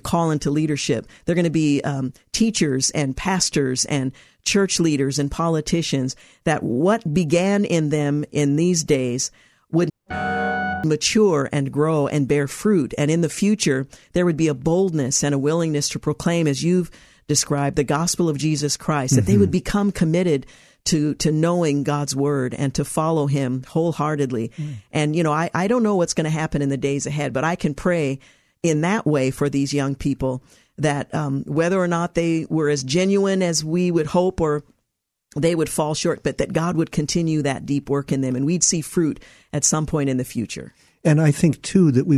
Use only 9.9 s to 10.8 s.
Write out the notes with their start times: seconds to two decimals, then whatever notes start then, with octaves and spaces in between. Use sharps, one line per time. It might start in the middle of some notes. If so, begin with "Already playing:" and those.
10.10 F2 D#3 G3 F#5